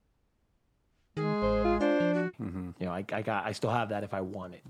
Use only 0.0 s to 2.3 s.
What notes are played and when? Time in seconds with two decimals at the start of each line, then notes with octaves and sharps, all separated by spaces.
1.17 D#3 G#3 G#4
1.42 A1 C5
1.65 F4
1.81 D4 F4 C5
2.00 F3
2.15 F#4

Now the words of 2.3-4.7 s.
Mm-hmm. You know, I, I got, I still have that if I want it.